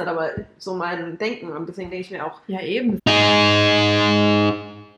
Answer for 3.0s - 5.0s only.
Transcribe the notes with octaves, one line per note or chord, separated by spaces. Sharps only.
D#4 G#4